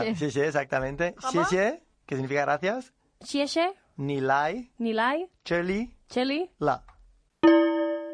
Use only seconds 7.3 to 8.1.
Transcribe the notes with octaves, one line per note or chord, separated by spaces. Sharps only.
E4 D5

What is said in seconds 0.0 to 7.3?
Xie xie. Xie exactamente. Xie xie, que significa gracias. Xiexie, Ni lai, Nilai, cheli, Cheli, la.